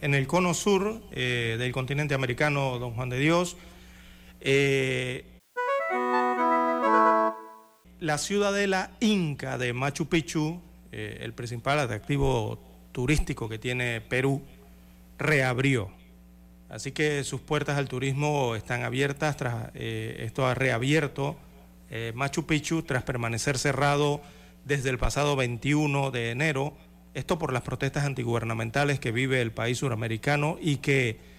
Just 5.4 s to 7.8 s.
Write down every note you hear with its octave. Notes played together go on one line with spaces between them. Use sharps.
B4
C#5
E5
B3 F#4 F#5
A5
B3 E4 F#5
E5
E5
A3 E4 C#5
B4
B4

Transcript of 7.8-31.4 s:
la ciudadela inca de Machu Picchu, eh, el principal atractivo turístico que tiene Perú, reabrió. Así que sus puertas al turismo están abiertas, tras, esto ha reabierto Machu Picchu tras permanecer cerrado desde el pasado 21 de enero esto por las protestas antigubernamentales que vive el país suramericano y que